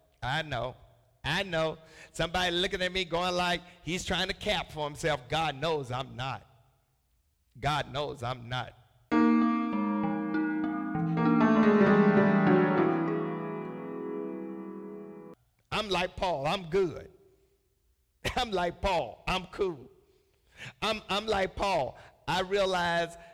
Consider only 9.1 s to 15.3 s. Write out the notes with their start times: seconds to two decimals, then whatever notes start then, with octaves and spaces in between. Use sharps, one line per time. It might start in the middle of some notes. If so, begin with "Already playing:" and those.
9.12 A#3 D#4
9.42 C4
9.73 G#3
10.03 F3
10.34 D#4
10.64 C4
10.95 E3
11.17 A#3
11.25 D4
11.40 A3
11.56 A3
11.63 G#3
11.81 G3
11.86 E3 G#3
12.16 E3 G3
12.47 F#3 D4
12.77 E3 C4
13.08 G#4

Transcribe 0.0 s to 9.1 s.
I know, I know. Somebody looking at me going like he's trying to cap for himself. God knows I'm not. God knows I'm not.